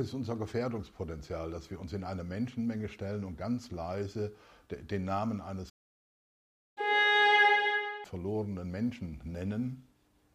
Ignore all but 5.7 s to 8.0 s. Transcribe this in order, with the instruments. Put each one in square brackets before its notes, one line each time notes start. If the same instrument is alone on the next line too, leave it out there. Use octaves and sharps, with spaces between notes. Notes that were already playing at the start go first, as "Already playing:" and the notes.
[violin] G#4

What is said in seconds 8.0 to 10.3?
verlorenen Menschen nennen